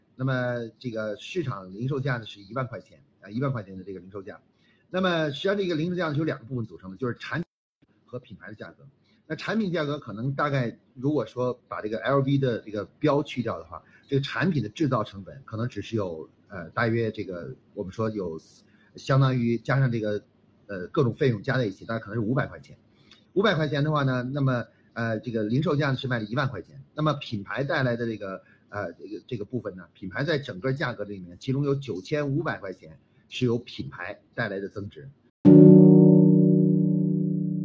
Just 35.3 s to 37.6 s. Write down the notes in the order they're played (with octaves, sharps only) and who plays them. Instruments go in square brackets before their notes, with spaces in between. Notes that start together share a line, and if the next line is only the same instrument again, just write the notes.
[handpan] D#3 F#3 D4